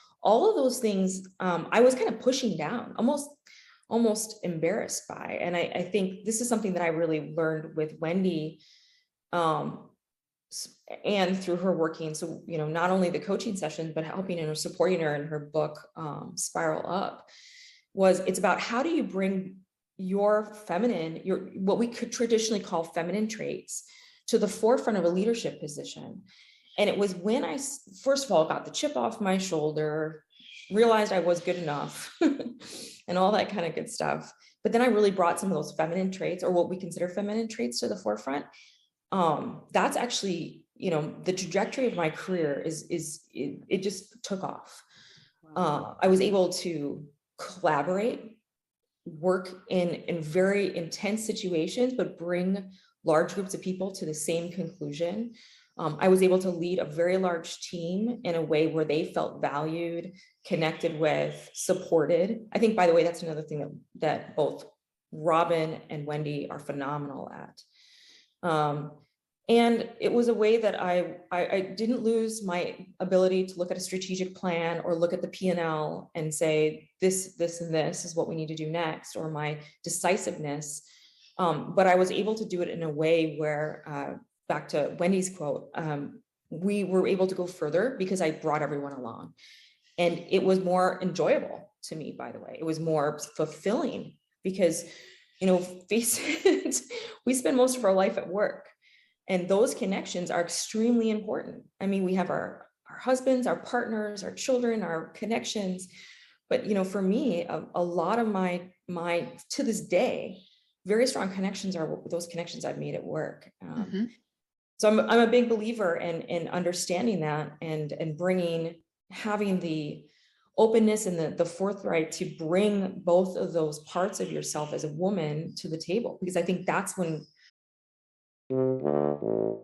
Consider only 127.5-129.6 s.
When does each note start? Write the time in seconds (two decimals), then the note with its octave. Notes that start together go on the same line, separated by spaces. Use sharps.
128.50 C3
128.81 D2
129.21 A1